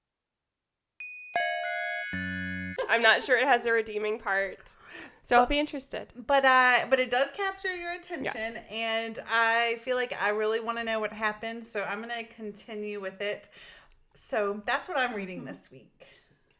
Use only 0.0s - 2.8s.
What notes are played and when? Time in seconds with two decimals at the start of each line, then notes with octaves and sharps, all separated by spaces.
1.00 D#7
1.36 D#5 F5 G#6 C#7 F#7
1.63 F#6 C7
2.13 F#2 A6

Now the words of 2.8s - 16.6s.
I'm not sure it has a redeeming part, so I'll be interested. but uh but it does capture your attention and i feel like i really want to know what happened so i'm gonna continue with it so that's what i'm reading this week